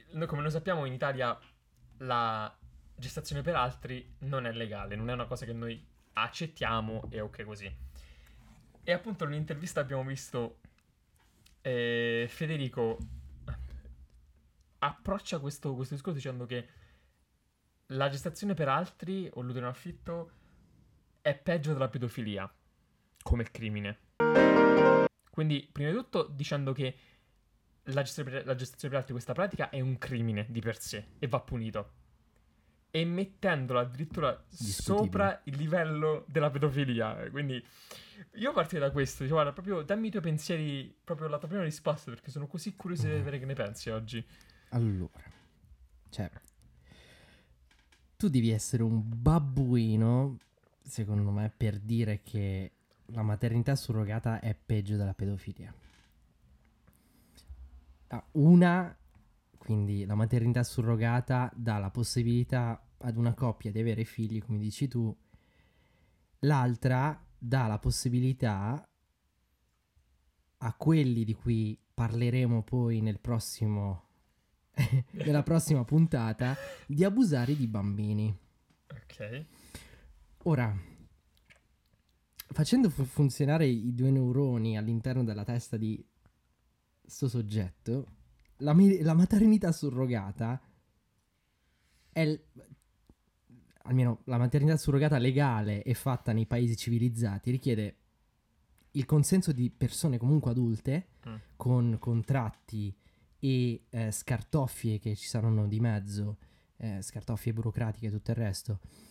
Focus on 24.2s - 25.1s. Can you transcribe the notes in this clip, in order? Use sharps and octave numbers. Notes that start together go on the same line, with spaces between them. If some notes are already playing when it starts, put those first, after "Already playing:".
Already playing: D#3 A#3 A#4
G3 C4 D#4 C5
A#3 A#4
D#3 A#4
C5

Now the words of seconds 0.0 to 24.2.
come lo sappiamo in Italia la gestazione per altri non è legale, non è una cosa che noi accettiamo e ok così. E appunto in un'intervista abbiamo visto eh, Federico approccia questo, questo discorso dicendo che la gestazione per altri o l'utero in affitto è peggio della pedofilia come crimine.